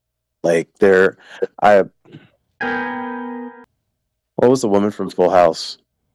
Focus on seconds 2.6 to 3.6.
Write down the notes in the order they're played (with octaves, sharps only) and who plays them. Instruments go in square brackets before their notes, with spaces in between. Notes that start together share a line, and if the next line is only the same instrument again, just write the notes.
[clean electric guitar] B3 A#4 G5 G#5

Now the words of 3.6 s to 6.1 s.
what was the woman from Full House?